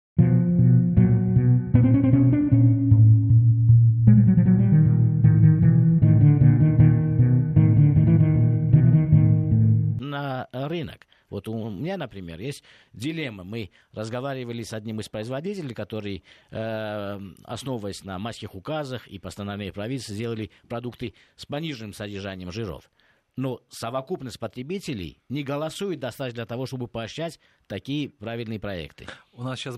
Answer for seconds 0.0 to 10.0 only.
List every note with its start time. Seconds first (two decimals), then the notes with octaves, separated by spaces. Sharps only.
0.19 B2 F3
0.59 B2
0.97 A#2 F#3
1.36 B2
1.74 A#2 B3
1.84 C4
1.94 C#4
2.04 C4
2.13 B2 C#4
2.33 D4
2.52 A#2 C#4
2.91 A2
3.30 A#2
3.69 A#2
4.07 A#2 G#3
4.17 G3
4.27 F#3
4.37 F3
4.46 A#2 F#3
4.59 G3
4.72 D#3
4.86 A#2
5.24 A2 D#3
5.43 D#3
5.62 B2 E3
6.02 A2 D#3
6.21 D3
6.41 A#2 D3
6.60 D#3
6.79 A#2 D#3
7.19 B2
7.56 A2 D#3
7.77 D3
7.96 A2 D#3
8.07 E3
8.20 D#3
8.35 A#2
8.73 B2 D#3
8.84 E3
8.93 D#3
9.12 A2 D#3
9.51 A2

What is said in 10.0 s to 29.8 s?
на рынок? Вот у меня, например, есть дилемма. Мы разговаривали с одним из производителей, который, э, основываясь на майских указах и постановлениях правительства, сделали продукты с пониженным содержанием жиров но совокупность потребителей не голосует достаточно для того, чтобы поощрять такие правильные проекты. У нас сейчас